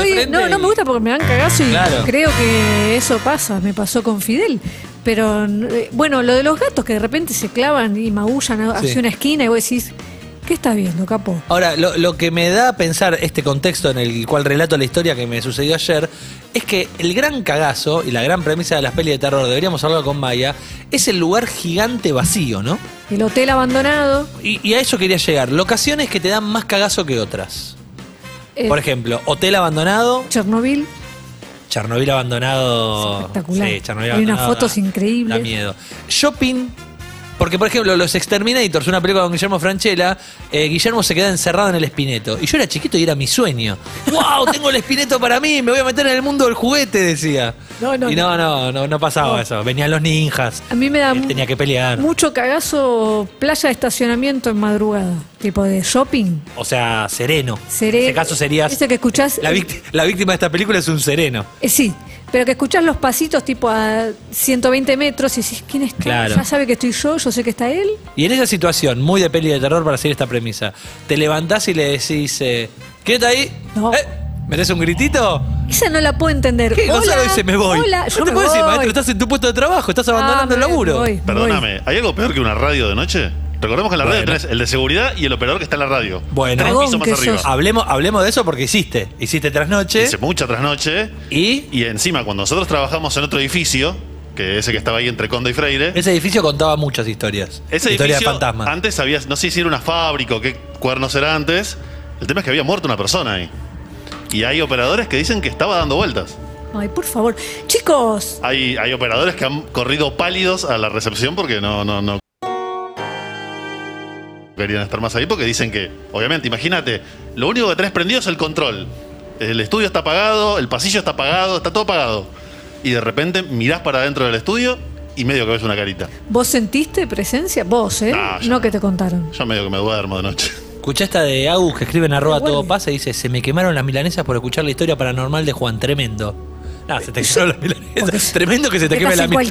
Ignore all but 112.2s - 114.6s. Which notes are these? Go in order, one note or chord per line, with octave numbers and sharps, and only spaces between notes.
A#3 F#4
G#2 D#3 F3 G4